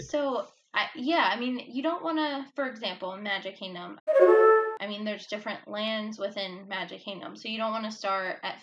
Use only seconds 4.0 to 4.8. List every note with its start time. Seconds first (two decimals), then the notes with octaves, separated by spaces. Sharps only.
4.07 D#5
4.14 C#5
4.20 F#4
4.27 A4